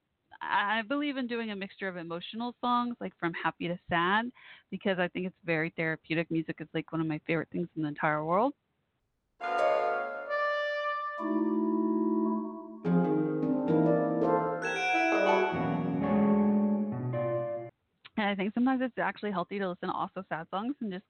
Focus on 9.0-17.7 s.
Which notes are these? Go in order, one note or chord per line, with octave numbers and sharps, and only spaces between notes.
D2 B3 F5
A4 C#5 D#5
D5
A3 D#4 E4 F#4
F2 F3 C4 G#4
D#3
C4 D4
E3 A#3 D#4 E4
D5
A4 C5 F5
G4 A#4 F#6 G#6 E7
F#5 D7
E4
G3 G#4 D#5
F#4 A5 B5
E2 B2 F#3 A#3 C#4
G#3 A3 D4 F#4 G#4 C#5
B2
F4 D5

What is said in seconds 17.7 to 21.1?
And I think sometimes it's actually healthy to listen to also sad songs and just